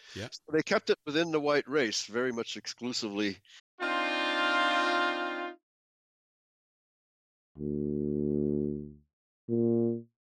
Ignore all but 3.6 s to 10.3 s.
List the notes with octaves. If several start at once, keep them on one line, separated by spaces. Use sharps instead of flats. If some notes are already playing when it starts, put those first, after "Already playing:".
C4 D4 D#4 F4
D2
A#2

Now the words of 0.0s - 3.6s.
Yeah. so they kept it within the white race very much exclusively.